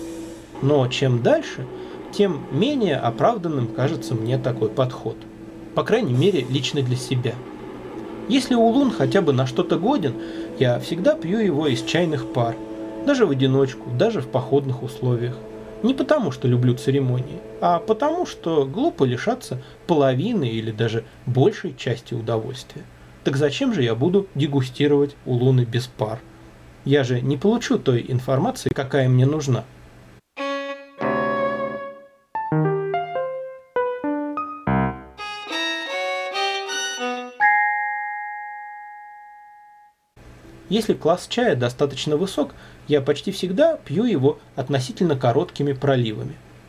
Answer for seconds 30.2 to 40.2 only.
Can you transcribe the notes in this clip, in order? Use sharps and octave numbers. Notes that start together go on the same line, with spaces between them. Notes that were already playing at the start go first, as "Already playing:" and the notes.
C#4
D2 C3 C#5
A5
D#3
G4
F5
C5
B4
D4
D#6
C2
G#4
E4 A#5
F#4 C#5
G4 D#5
A#5 F#6
B3
G#5 G#6 A#6 C7